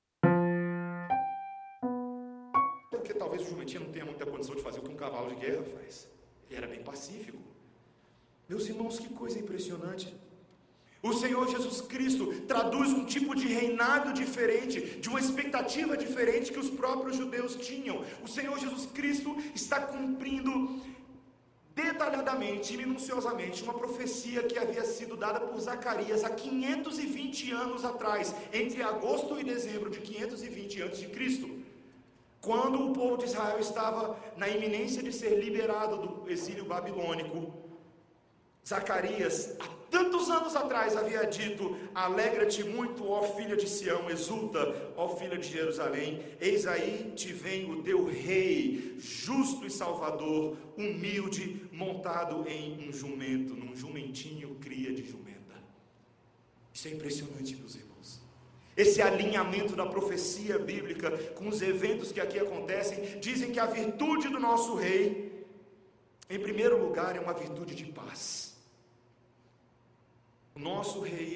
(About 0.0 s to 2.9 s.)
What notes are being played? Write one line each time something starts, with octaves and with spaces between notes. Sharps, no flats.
F3
G5
B3
C#6